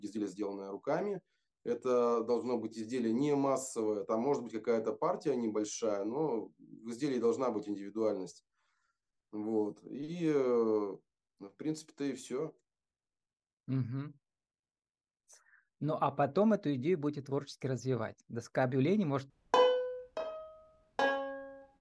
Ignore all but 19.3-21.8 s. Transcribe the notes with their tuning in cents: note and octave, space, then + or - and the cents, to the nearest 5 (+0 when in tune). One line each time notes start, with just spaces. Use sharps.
B4 +30
D#5 +25
C#4 -25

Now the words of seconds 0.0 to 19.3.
изделие, сделанное руками. Это должно быть изделие не массовое, там может быть какая-то партия небольшая, но в изделии должна быть индивидуальность. Вот. И, э, в принципе-то и все. Угу. Ну, а потом эту идею будете творчески развивать. Доска объявлений может